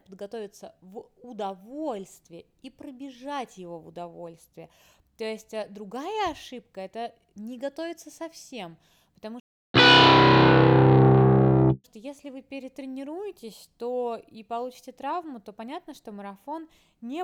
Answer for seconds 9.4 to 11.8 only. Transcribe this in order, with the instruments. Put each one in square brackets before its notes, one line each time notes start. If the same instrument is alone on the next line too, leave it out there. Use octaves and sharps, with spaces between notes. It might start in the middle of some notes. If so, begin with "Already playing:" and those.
[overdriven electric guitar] C2 B4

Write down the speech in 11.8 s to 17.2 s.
что если вы перетренируетесь, то и получите травму, то понятно, что марафон не